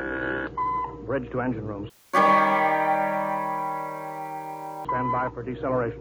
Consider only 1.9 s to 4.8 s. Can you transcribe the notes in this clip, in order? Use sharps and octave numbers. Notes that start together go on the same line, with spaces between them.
D#3 G3 G4 C#5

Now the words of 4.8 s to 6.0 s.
Stand by for deceleration.